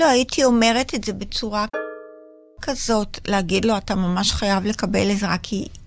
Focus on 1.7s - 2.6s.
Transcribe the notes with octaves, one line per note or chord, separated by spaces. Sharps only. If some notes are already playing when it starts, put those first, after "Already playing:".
D#4 G#4 A4 B4 D#5 D6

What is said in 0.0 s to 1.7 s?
הייתי אומרת את זה בצורה